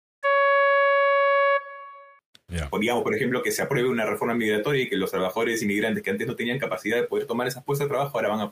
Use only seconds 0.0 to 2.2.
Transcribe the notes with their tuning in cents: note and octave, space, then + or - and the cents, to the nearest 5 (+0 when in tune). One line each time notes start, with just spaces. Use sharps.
C#5 +15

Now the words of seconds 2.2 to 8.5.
o digamos, por ejemplo, que se apruebe una reforma migratoria y que los trabajadores inmigrantes que antes no tenían capacidad de poder tomar esas puestos de trabajo, ahora van a